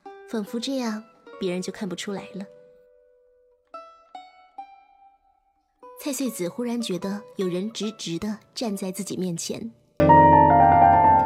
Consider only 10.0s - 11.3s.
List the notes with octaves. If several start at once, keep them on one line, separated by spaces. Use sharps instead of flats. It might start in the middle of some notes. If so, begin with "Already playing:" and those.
Already playing: F2 D#3 D5
A#5
A5
F5
G5
F5
G5
A5
A5